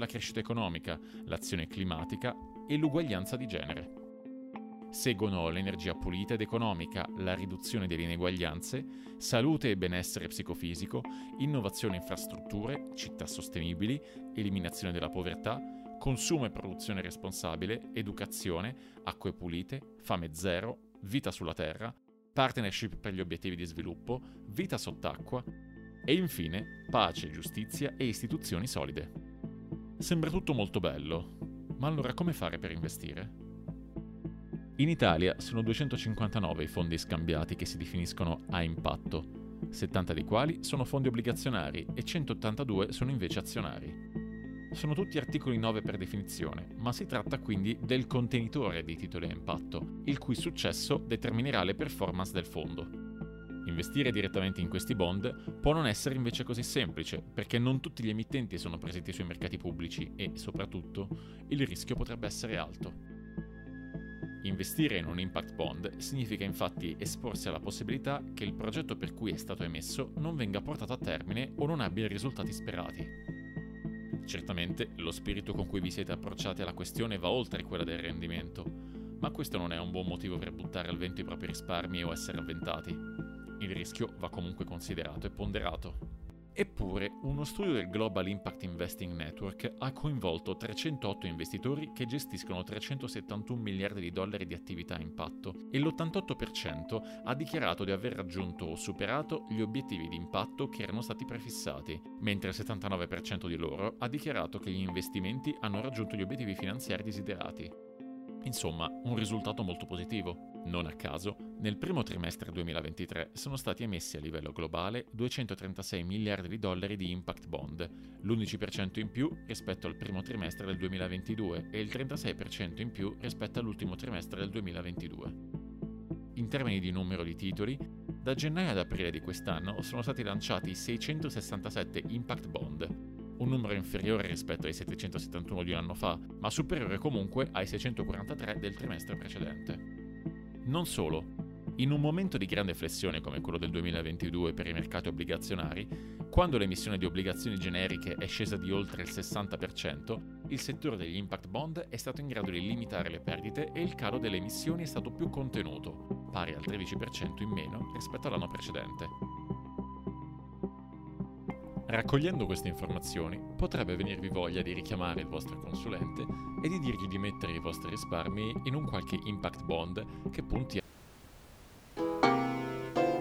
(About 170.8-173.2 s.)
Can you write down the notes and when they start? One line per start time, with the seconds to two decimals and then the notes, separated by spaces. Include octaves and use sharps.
171.97 E3 G#3
172.23 C3 A#3 G4 C#7
172.96 B2 D3 E3 F4 C5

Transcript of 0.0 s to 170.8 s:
e la crescita economica, l'azione climatica e l'uguaglianza di genere. Seguono l'energia pulita ed economica, la riduzione delle ineguaglianze, salute e benessere psicofisico, innovazione e infrastrutture, città sostenibili, eliminazione della povertà, consumo e produzione responsabile, educazione, acque pulite, fame zero, vita sulla terra, partnership per gli obiettivi di sviluppo, vita sott'acqua e infine pace, giustizia e istituzioni solide. Sembra tutto molto bello, ma allora come fare per investire? In Italia sono 259 i fondi scambiati che si definiscono a impatto, 70 dei quali sono fondi obbligazionari e 182 sono invece azionari. Sono tutti articoli 9 per definizione, ma si tratta quindi del contenitore dei titoli a impatto, il cui successo determinerà le performance del fondo. Investire direttamente in questi bond può non essere invece così semplice, perché non tutti gli emittenti sono presenti sui mercati pubblici e, soprattutto, il rischio potrebbe essere alto. Investire in un impact bond significa infatti esporsi alla possibilità che il progetto per cui è stato emesso non venga portato a termine o non abbia i risultati sperati. Certamente lo spirito con cui vi siete approcciati alla questione va oltre quella del rendimento, ma questo non è un buon motivo per buttare al vento i propri risparmi o essere avventati. Il rischio va comunque considerato e ponderato. Eppure, uno studio del Global Impact Investing Network ha coinvolto 308 investitori che gestiscono 371 miliardi di dollari di attività a impatto e l'88% ha dichiarato di aver raggiunto o superato gli obiettivi di impatto che erano stati prefissati, mentre il 79% di loro ha dichiarato che gli investimenti hanno raggiunto gli obiettivi finanziari desiderati. Insomma, un risultato molto positivo. Non a caso, nel primo trimestre 2023 sono stati emessi a livello globale 236 miliardi di dollari di impact bond, l'11% in più rispetto al primo trimestre del 2022 e il 36% in più rispetto all'ultimo trimestre del 2022. In termini di numero di titoli, da gennaio ad aprile di quest'anno sono stati lanciati 667 impact bond, un numero inferiore rispetto ai 771 di un anno fa, ma superiore comunque ai 643 del trimestre precedente. Non solo, in un momento di grande flessione come quello del 2022 per i mercati obbligazionari, quando l'emissione di obbligazioni generiche è scesa di oltre il 60%, il settore degli impact bond è stato in grado di limitare le perdite e il calo delle emissioni è stato più contenuto, pari al 13% in meno rispetto all'anno precedente. Raccogliendo queste informazioni, potrebbe venirvi voglia di richiamare il vostro consulente e di dirgli di mettere i vostri risparmi in un qualche impact bond che punti